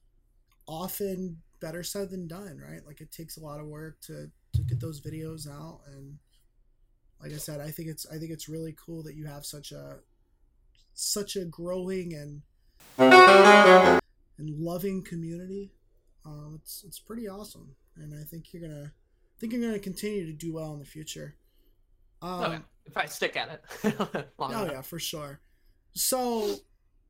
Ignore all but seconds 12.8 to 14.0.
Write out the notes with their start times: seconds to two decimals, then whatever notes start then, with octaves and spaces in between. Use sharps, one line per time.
12.99 C3
13.12 F#4
13.27 G3
13.44 G#3
13.64 F#3
13.84 F2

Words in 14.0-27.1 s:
and loving community. Um, it's it's pretty awesome, and I think you're gonna I think you're gonna continue to do well in the future. Um, oh, yeah. If I stick at it Oh enough. yeah, for sure. So